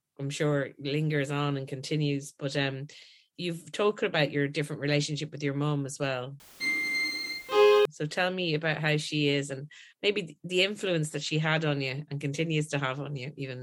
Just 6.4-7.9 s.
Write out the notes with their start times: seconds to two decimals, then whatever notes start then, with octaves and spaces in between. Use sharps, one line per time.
6.61 C7
7.49 G#4 C5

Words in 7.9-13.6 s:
So tell me about how she is, and maybe the influence that she had on you and continues to have on you even